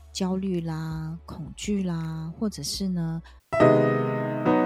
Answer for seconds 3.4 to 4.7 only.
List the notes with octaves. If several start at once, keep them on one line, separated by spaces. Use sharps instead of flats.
E5
C3 D#3 G#3 B3 D#5
F#3 B3 D#4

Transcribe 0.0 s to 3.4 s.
焦虑啦、恐惧啦，或者是呢